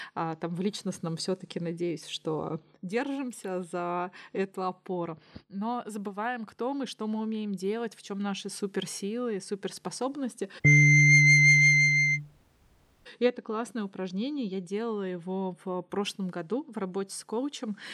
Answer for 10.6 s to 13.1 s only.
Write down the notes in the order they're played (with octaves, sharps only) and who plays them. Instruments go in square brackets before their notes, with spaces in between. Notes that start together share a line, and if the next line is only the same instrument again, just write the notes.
[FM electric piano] D3 [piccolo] C7